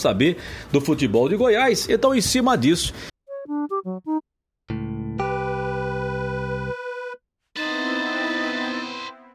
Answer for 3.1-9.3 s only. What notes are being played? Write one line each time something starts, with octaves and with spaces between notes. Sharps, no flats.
C#5
D4
G4
F#3
D#4
C#2 A2
C2 G4 B4
B3 C4 D#4 E4 B4 C5 A6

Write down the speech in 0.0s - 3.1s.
saber do futebol de Goiás. Então, em cima disso,